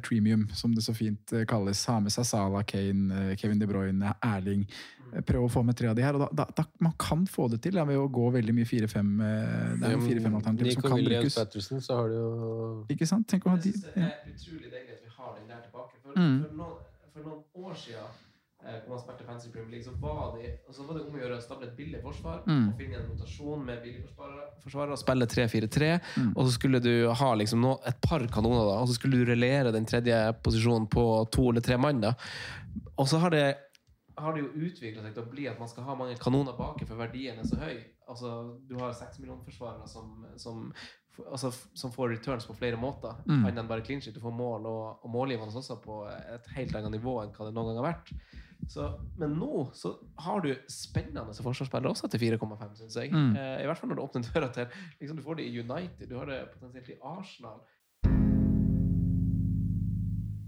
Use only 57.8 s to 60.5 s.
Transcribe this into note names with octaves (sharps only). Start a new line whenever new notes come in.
G#1 F2 G#2 C3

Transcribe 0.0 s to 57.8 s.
Tremium, som det så fint uh, kalles. Ha med seg Salah, Kane, uh, Kevin De Bruyne, Erling. Prøv Prøve å få med tre av de her. og da, da, da, Man kan få det til da, ved å gå veldig mye 4-5. eh, Det er jo 4-5-alternativer som kan brukes. Patterson, så har du jo Ikke sant? Tenk å ha de, det er utrolig deilig at vi har den der tilbake. For, Mm. for, noen, for noen år siden eh, hvor man spilte fancy Premier League, så var, de, og så var det om å gjøre å stable et billig forsvar Mm. og finne en rotasjon med billige forsvarere, forsvarere og spille 3-4-3. Mm. Og så skulle du ha liksom no, et par kanoner, da, og så skulle du relere den tredje posisjonen på to eller tre mann. da. Og så har det har det jo utvikla seg til å bli at man skal ha mange kanoner baki, for verdien er så høy. Altså, Du har seks millioner forsvarere som, som, altså, som får returns på flere måter. Mm. Enn bare clean sheet. Du får mål og, og målgivende også på et helt annet nivå enn hva det noen gang har vært. Så, men nå så har du spennende forsvarsspillere også til 4,5, syns jeg. Mm. Eh, I hvert fall når du åpner døra til liksom, Du får det i United, du har det potensielt i Arsenal.